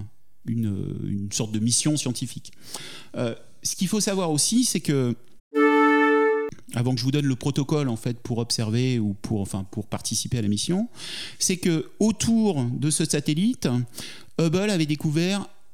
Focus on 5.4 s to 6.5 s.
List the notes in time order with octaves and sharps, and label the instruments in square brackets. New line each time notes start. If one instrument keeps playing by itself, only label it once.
[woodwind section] D4 A4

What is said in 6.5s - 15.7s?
avant que je vous donne le protocole en fait pour observer ou pour enfin pour participer à la mission, c'est que autour de ce satellite, Hubble avait découvert